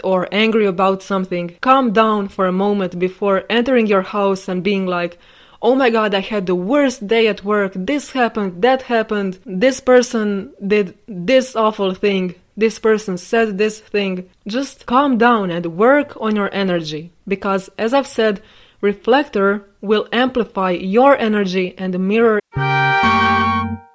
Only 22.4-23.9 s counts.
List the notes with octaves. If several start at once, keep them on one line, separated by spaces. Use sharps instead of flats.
C#3 G4 A#4 G5
F#2 A3 A#3 C#6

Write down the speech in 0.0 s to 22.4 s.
or angry about something, calm down for a moment before entering your house and being like, oh my god, I had the worst day at work, this happened, that happened, this person did this awful thing, this person said this thing. Just calm down and work on your energy. Because, as I've said, reflector will amplify your energy and mirror